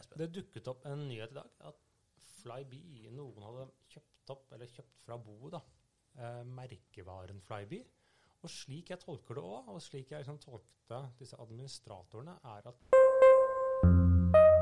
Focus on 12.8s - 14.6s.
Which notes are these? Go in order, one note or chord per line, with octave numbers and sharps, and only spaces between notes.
C5
C5
F2
D#5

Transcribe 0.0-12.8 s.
Espen. Det dukket opp en nyhet i dag at Flyby, noen hadde kjøpt opp, eller kjøpt fra boet, da, eh, merkevaren Flyby. Og slik jeg tolker det òg, og slik jeg liksom tolkte disse administratorene, er at